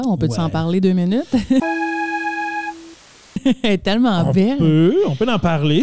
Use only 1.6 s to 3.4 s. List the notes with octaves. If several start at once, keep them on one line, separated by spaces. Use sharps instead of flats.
E4 G#5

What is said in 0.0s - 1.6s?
On peut s'en parler deux minutes?